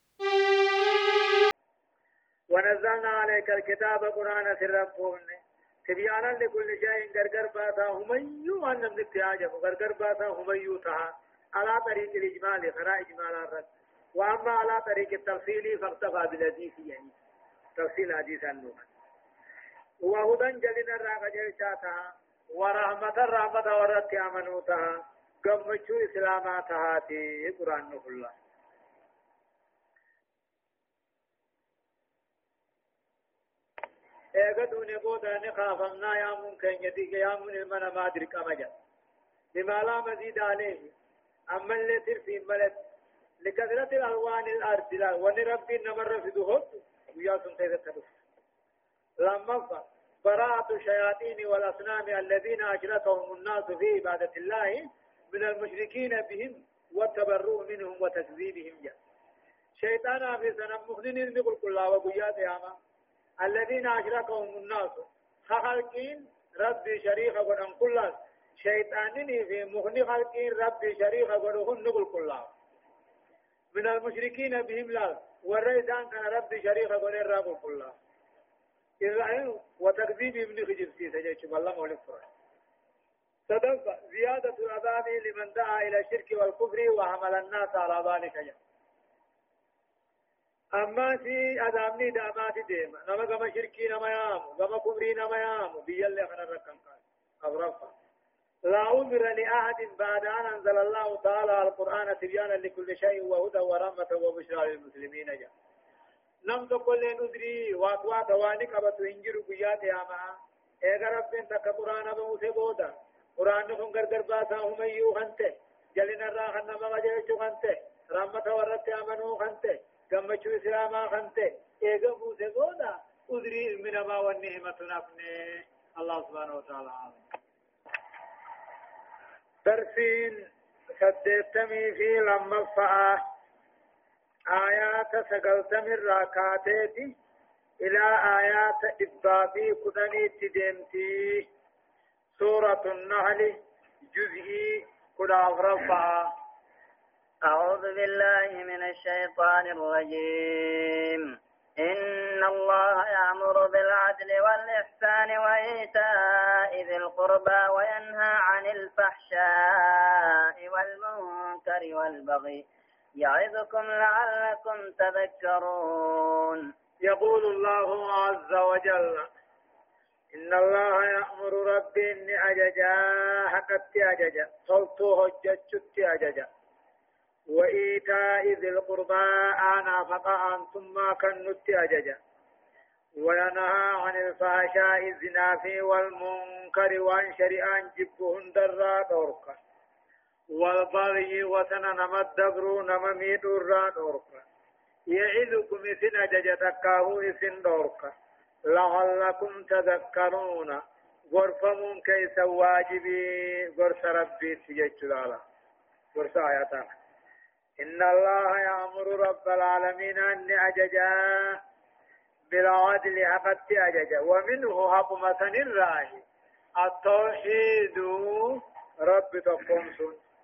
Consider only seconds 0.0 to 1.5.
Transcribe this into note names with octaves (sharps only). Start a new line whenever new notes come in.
G4
G#4
G4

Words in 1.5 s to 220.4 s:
ونزلنا عليك الكتاب قرآن سرقون تبيانا لكل شيء غرغر باتا هميو أن من التعاجب غرغر باتا هميو تها. على طريق الإجمال خراء إجمال الرد. وأما على طريق التفصيل فاقتفى بالحديث يعني. تفصيل حديث النوح. وهدى جلنا الراقة جلشاتها ورحمة الرحمة ورد أمنوتها قمشو إسلاماتها تي قرآن الله. ايغا دوني بودا نخافمنا يا من كن يديك يا من المنا ما ادرك امجا لما لا مزيد عليه اما اللي ترفي ملت لكثرة الالوان الأرض لا ونرب نمر في دهوت ويا سنتي تدف لما براءة الشياطين والاصنام الذين اجلتهم الناس في عبادة الله من المشركين بهم والتبرؤ منهم وتكذيبهم جاء شيطانا في سنة مخدين نقول كل الله وقيات يا ما الذين أشركهم الناس. خلقين ربي شريك قدن كل شيطانين في مغني خلقين ربي شريك قدن نقول كل من المشركين بهم لا والرئيسان كان ربي شريك قدن رب كل إذا وتكذيب ابن خجب سيسا جيش والله مولي فرح. صدق زيادة العذاب لمن دعا إلى الشرك والكفر وحمل الناس على ذلك جمع اما سي ادامني دامات ديما نما كما شركي نما يام كما كفري نما يام بيال خنا ركن قال ابرفا لا عذر لأحد بعد أن أنزل الله تعالى القرآن تبيانا لكل شيء وهدى ورحمة وبشرى للمسلمين جاء نم تقول ندري واتوا دواني كبت انجر قيات يا ما اگر رب تک قرآن بموسى قرآن نكون غرغر باسا هم يو خنته جلنا راحنا ما وجه خنته رحمة ورت امنو خنته islaamaa kan ta'e eega buuse booda udrii ilmi namaa wanni himatu nafne allah subhanahu wa ta'ala درسين سدتمي في لما فآه آيات سقلتم الراكاتات إلى آيات إبابي كدني تدمتي سورة النحل جزئي كد أغرفها أعوذ بالله من الشيطان الرجيم. إن الله يأمر بالعدل والإحسان وإيتاء ذي القربى وينهى عن الفحشاء والمنكر والبغي يعظكم لعلكم تذكرون. يقول الله عز وجل إن الله يأمر ربي إن أججا حقت أججا صوته هجت أججا. وإيتاء ذي القربى أنا فقا أنتم ما كنت أججا وينهى عن الفحشاء الزنا والمنكر وعن شريعان جبهن درا دوركا والبغي وسنن مدبر نمميد را دوركا يعظكم إذن أججا تكاهو إذن دوركا لعلكم تذكرون. غرفمون كيس واجبي. غرس ربي تجج غرس آياتنا إن الله يأمر رب العالمين أن أججا بالعدل أقدت أججا ومنه حكمة الراهي التوحيد رب تقومس